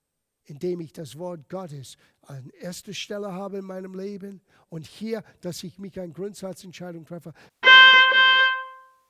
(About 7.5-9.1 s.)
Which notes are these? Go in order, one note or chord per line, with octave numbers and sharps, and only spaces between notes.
C5
C5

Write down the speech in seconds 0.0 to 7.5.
indem ich das Wort Gottes an erster Stelle habe in meinem Leben und hier, dass ich mich eine Grundsatzentscheidung treffe.